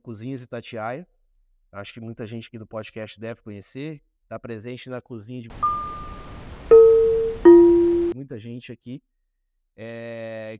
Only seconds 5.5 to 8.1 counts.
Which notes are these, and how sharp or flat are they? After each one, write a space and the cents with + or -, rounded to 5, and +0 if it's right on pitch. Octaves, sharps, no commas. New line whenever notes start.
D6 +40
A4 +45
F4 -30